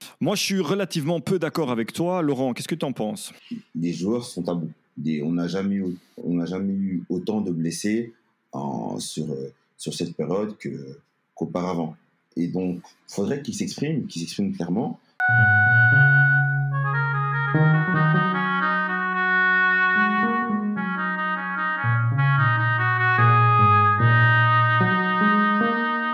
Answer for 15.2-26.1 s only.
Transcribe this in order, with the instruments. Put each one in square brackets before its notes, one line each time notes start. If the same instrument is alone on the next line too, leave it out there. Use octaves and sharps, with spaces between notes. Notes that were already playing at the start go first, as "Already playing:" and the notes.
Already playing: [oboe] F#5
[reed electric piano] A#2
G#2
A#2
C#3
[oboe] C#5
G#4
A#4
G#4
A#4
G#4
[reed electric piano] D#3 [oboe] A#4
[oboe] F#4
[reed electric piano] F#3
[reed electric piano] D#3 [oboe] D#4
[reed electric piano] F#3 [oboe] D#4
[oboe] C#4
D#4
F#4
F#4
[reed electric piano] G#3
G#3
A#3
A#3
G#3
[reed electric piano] F#3 [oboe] C#4
[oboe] D#4
D#4
C#4
D#4
C#4
[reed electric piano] A#2
C#3
[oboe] C#4
[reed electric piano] A#2 [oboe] D#4
[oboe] D#4
F#4
F#4
[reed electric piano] A#2 [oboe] G#4
[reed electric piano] G#2
[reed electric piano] A#2 [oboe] D#4
[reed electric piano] F#3
G#3
A#3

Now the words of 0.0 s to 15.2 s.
Moi, je suis relativement peu d'accord avec toi. Laurent, qu'est-ce que tu en penses? Les joueurs sont à on n'a jamais on n'a jamais eu autant de blessés sur sur cette période qu'auparavant. Et donc, faudrait qu'ils s'expriment, qu'ils s'expriment clairement.